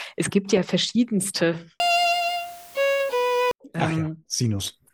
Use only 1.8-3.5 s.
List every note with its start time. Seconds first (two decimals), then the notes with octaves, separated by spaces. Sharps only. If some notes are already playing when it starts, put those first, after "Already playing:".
Already playing: F5
2.76 C#5
3.11 B4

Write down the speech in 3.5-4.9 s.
ähm, ja, Sinus.